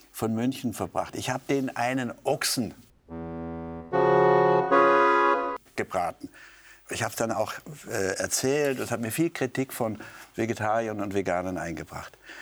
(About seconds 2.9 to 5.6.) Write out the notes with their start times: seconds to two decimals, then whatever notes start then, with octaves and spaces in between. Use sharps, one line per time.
3.09 E2
3.93 C#3 F3 F#4
4.71 C#4 F4 G#4 B4 C#5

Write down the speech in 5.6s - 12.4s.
gebraten. Ich habe es dann auch äh, erzählt. Es hat mir viel Kritik von Vegetariern und Veganern eingebracht.